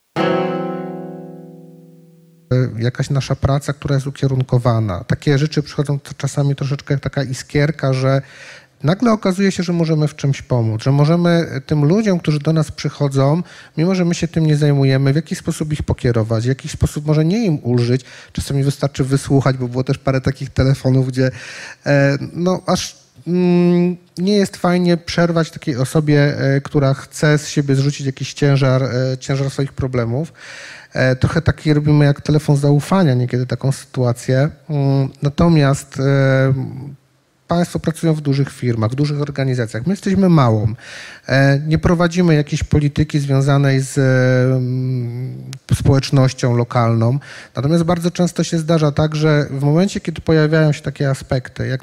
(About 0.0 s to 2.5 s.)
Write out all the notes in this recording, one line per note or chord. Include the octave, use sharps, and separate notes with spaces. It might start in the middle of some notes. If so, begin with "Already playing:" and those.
E3 F#3 C4 C#5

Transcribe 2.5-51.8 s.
jakaś nasza praca, która jest ukierunkowana. Takie rzeczy przychodzą czasami troszeczkę jak taka iskierka, że nagle okazuje się, że możemy w czymś pomóc, że możemy tym ludziom, którzy do nas przychodzą, mimo że my się tym nie zajmujemy, w jakiś sposób ich pokierować, w jakiś sposób może nie im ulżyć, czasami wystarczy wysłuchać, bo było też parę takich telefonów, gdzie no aż mm, nie jest fajnie przerwać takiej osobie, e, która chce z siebie zrzucić jakiś ciężar, e, ciężar swoich problemów. E, Trochę taki robimy jak telefon zaufania niekiedy taką sytuację. Mm, Natomiast Państwo pracują w dużych firmach, w dużych organizacjach. My jesteśmy małą. E, Nie prowadzimy jakiejś polityki związanej z społecznością lokalną. Natomiast bardzo często się zdarza tak, że w momencie, kiedy pojawiają się takie aspekty, jak